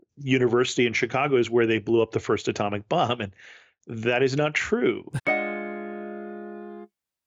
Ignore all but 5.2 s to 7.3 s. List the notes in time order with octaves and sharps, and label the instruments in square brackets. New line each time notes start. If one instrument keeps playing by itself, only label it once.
[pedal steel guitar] G#3 F4 [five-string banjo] D4 D#5 F#5 [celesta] C#7